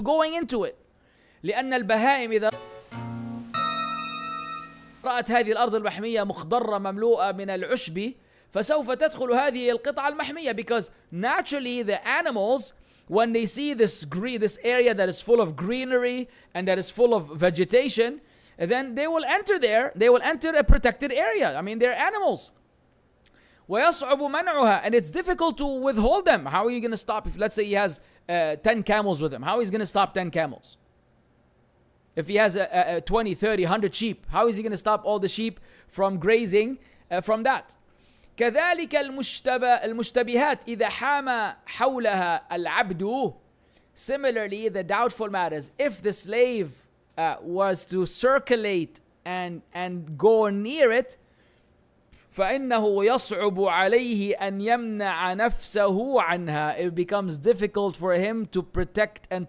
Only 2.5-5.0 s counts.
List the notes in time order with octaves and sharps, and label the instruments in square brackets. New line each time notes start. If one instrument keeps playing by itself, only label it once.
[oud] F#4 A4 C#5
F2 A#2 A#3
[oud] E3 A#3 C#4 [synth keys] D#6 E6 A#6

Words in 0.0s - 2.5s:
going into it لأن البهائم إذا